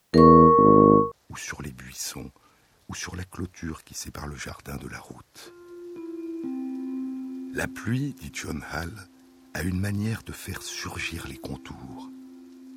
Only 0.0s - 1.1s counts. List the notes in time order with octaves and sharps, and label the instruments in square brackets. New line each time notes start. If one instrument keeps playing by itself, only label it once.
[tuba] E2 [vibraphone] A#4 C#6
[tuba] G#1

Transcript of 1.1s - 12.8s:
ou sur les buissons ou sur la clôture qui sépare le jardin de la route. La pluie, dit John Hall, a une manière de faire surgir les contours.